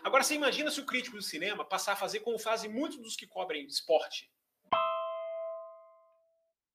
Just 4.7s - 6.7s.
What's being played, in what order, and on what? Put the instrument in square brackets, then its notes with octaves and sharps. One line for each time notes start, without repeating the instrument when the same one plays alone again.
[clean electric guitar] E5 [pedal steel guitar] C6 D#6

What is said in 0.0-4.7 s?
Agora, você imagina se o crítico do cinema passar a fazer como fazem muitos dos que cobrem esporte